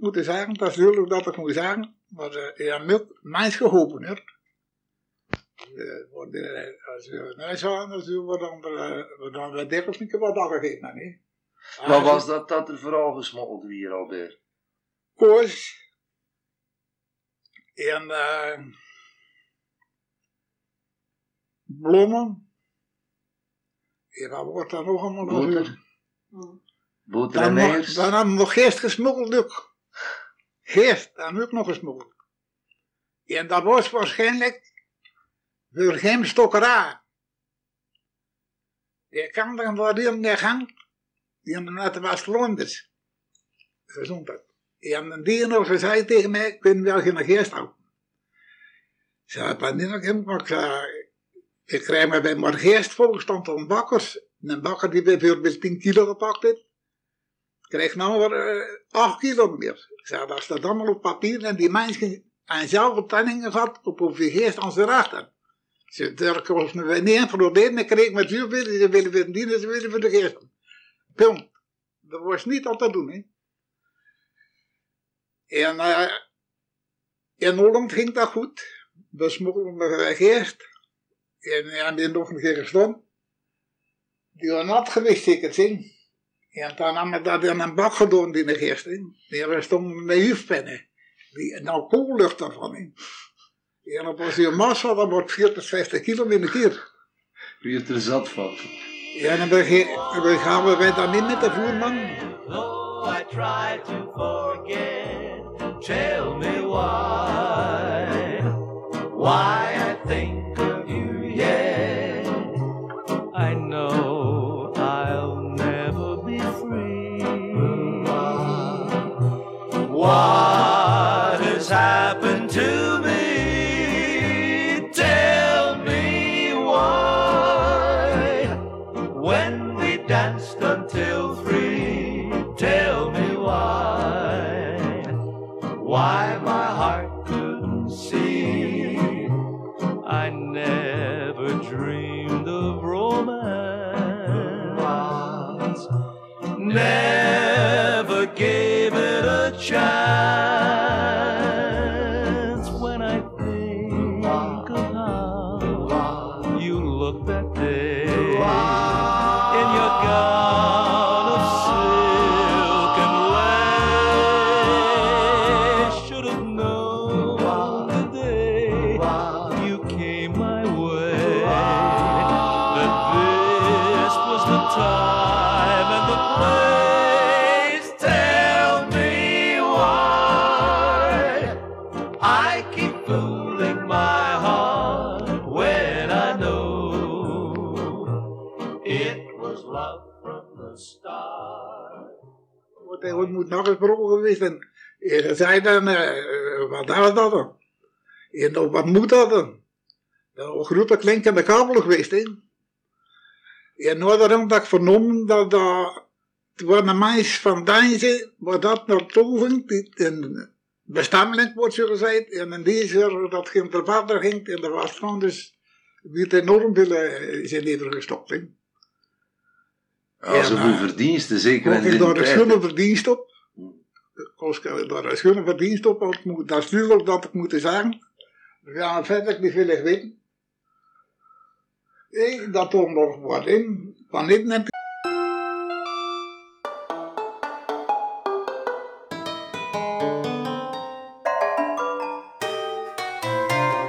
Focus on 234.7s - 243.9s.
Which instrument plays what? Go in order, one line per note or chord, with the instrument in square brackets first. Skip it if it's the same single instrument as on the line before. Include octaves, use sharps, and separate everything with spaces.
[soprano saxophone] F#5
[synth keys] F4 E6 [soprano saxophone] G5
[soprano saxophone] F5
D6
[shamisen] D5
E3
A4
D4
D3
G#5
G4
C5
B4
[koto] E4
D#5
B4
G#3
D3
B3
C4
A#5
[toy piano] C5 D5 E5 F#5 A#5 C6
G#4 D5 E5 F#5 G#5 A5
D4 E5 G#5 B5
B4 B5 D6
A5 A#5
[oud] F#4 G4 A4 [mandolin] D#5 [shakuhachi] G5
[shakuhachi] G5
[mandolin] F#4 [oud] A#4
[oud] A#2 [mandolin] E4 [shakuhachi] C5
[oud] C3 D4 [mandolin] F4 A#4
[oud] C#4 G4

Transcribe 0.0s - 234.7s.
moeten zeggen, dat is natuurlijk dat ik moet zeggen, maar uh, ja, ook mijns geholpen, hè. Wordt, uh, als je nee zou, dan zullen we dan, dan we niet wat afgegeven hebben, hè. Wat was dat dat er vooral gesmokkeld werd hier, Albert? koos. En uh, bloemen. En wat wordt er nog allemaal? Boter? Boter Dan, en eiers? dan hebben we nog geest gesmokkeld ook. Geest, dan ik nog gesmokkeld. En dat was waarschijnlijk voor geen stokkerij. Je kan dan wat in de gang, die net was Londens. Gezondheid. Die nog zei tegen mij, ik weet wel geen geest houden. Zei, wat niet nog in, maar ik ik krijg me bij mijn geest volgestand van bakkers. Een bakker die bijvoorbeeld 10 kilo gepakt heeft, krijgt nou weer eh, 8 kilo meer. Zei, dat staat allemaal op papier en die mensen en zelf op tenningen gehad op hoeveel geest aan ze rechten. Daar me niet probleem, ik kreeg met zuur willen, ze willen verdienen, ze willen voor de geest. Punt. Dat was niet al te doen, hè. En uh, in Holland ging dat goed. We smokkelden met geest. En ja, die nog een keer gestaan. Die waren nat geweest, zeker zien. En dan hebben we dat in een bak gedaan, die geest. Die hebben stonden met huifpennen. Die, nou, koollucht daarvan. hè. En op als je massa, dat wordt 40, 50 kilo in een keer. Wie het er zat van? Ja, dan begin- dan gaan we wij dan niet met de voerman. Though I try to forget, tell me why. Why I think of you, yeah. I know I'll never be free. What Never gave it a chance. Het moet nog gesproken geweest. En je zei dan, eh, eh, wat was dat dan? En dan, wat moet dat dan? Dat was een grote klinkende kabel geweest, hè. En nou daarom dat ik vernomen dat dat, het waren een meisje van Dijnse, waar dat naartoe ging, in bestemming wordt zo gezegd, en in deze dat geen ter vader ging, en er was van dus, weer enorm veel eh, zijn leven gestopt. Als Ja, een maar- verdiensten, zeker in dit daar een schone verdienst op. Kost ik daar een schone verdienst op, moet- dat is natuurlijk dat ik moet zeggen. We gaan verder niet veel weten. Ik, dat er nog wat in, van dit en het